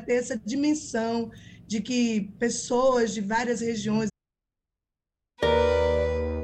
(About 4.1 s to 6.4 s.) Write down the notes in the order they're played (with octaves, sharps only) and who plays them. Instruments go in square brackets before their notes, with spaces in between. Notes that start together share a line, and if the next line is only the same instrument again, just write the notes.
[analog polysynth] D#2 [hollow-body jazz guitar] A#4 [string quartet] B4 [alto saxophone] D5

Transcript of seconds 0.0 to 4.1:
ter essa dimensão de que pessoas de várias regiões